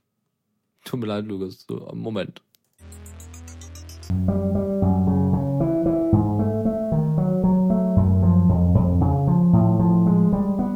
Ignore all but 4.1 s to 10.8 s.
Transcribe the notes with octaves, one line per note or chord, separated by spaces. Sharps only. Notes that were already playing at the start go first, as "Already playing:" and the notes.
Already playing: F#2
G3
G3
F#2
C#3
C#3
E3
E3
G#2
A3
A3
D#3
F#3
F#3
A3
F#2
F3
F2
F2
C#3
F3
A2
F3
G#3
G3
B3